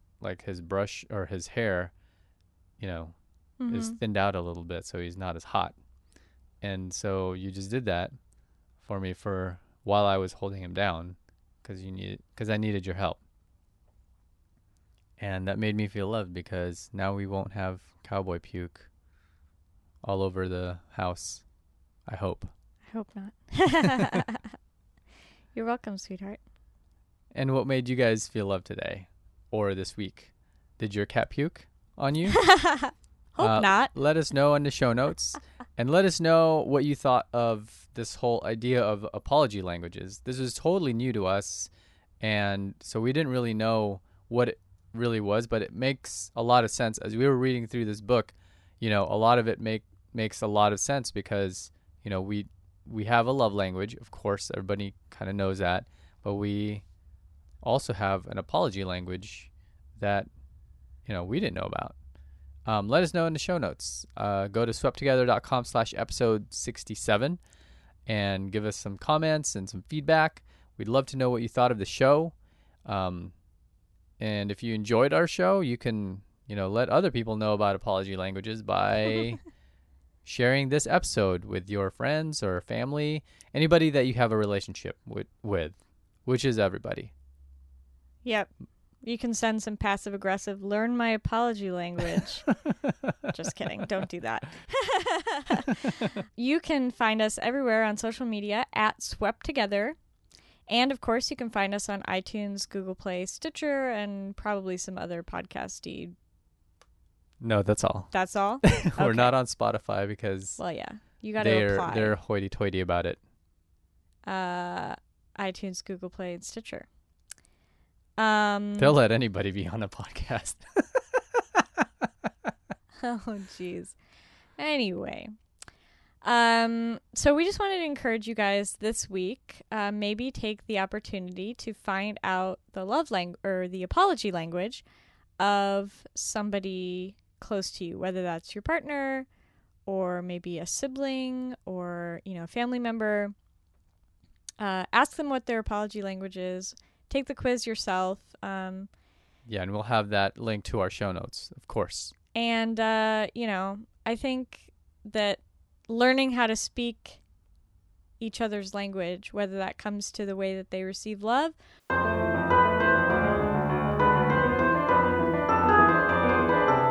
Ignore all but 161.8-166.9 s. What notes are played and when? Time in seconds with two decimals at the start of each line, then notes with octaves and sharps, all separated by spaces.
161.90 F2 C5
162.05 A3
162.20 E3
162.34 F2
162.50 F2 B4
162.65 A3
162.80 E3 C5
162.95 F2
163.09 D2 D5
163.24 G#3
163.40 D3
163.54 D2
163.69 D2
163.85 G#3
163.99 D3 B4
164.15 D2
164.30 F2 C5
164.44 B3
164.59 E3 C5
164.75 D4
164.88 F2 B4
165.04 B3
165.19 E3
165.34 D4
165.49 F2 A4
165.64 B3 G#4
165.78 E3
165.88 C5
165.94 D4
166.09 F2 D5
166.23 B3
166.29 C5
166.39 E3
166.49 D4 B4
166.68 C3 A4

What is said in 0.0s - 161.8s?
like his brush or his hair, you know, mm-hmm. is thinned out a little bit so he's not as hot?" And so you just did that for me for while I was holding him down because you need because I needed your help. And that made me feel loved because now we won't have cowboy puke all over the house. I hope. I hope not. You're welcome, sweetheart. And what made you guys feel loved today or this week? Did your cat puke on you? Hope uh, not. Let us know in the show notes. and let us know what you thought of this whole idea of apology languages. This is totally new to us. And so we didn't really know what it really was, but it makes a lot of sense. As we were reading through this book, you know, a lot of it make makes a lot of sense because, you know, we we have a love language, of course, everybody kind of knows that, but we also have an apology language that, you know, we didn't know about. Um, let us know in the show notes. Uh, go to swepttogether.com slash episode 67 and give us some comments and some feedback. We'd love to know what you thought of the show. Um, and if you enjoyed our show, you can, you know, let other people know about apology languages by sharing this episode with your friends or family, anybody that you have a relationship with, with which is everybody. Yep. You can send some passive aggressive, learn my apology language. Just kidding. Don't do that. you can find us everywhere on social media at Swept Together. And of course, you can find us on iTunes, Google Play, Stitcher, and probably some other podcasty. No, that's all. That's all. We're okay. not on Spotify because. Well, yeah, you got to apply. They're hoity-toity about it. Uh, iTunes, Google Play, and Stitcher. Um, They'll let anybody be on a podcast. oh, jeez. Anyway, um, so we just wanted to encourage you guys this week. Uh, maybe take the opportunity to find out the love language or the apology language of somebody close to you, whether that's your partner or maybe a sibling or you know a family member. Uh, ask them what their apology language is take the quiz yourself. Um, yeah, and we'll have that link to our show notes, of course. And uh, you know, I think that learning how to speak each other's language, whether that comes to the way that they receive love